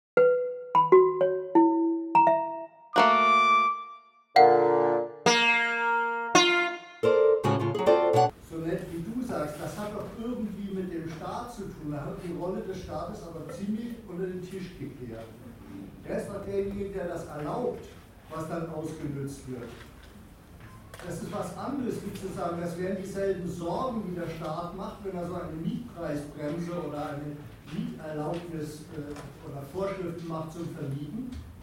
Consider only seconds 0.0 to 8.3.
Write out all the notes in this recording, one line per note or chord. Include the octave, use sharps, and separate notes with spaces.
B4
B5
F#4
C#5
E4
A#5
E5
A3 A#3 F#4 D6
A#2 D3 F5 F#5
A#3
F4
A4 A#4 C5 D5
D2 A2 C#3 G#3 F#4 G#5
A2 C#3 F4
F#3 G#4
C4 F4 F#4 A4 C5 D5
B2 D4 C#5 D5 F#5